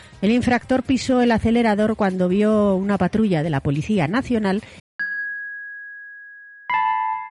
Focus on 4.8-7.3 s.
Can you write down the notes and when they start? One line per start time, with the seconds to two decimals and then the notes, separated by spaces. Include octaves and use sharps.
4.99 G#6
6.70 A5 B5 C7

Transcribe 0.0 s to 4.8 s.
El infractor pisó el acelerador cuando vio una patrulla de la Policía Nacional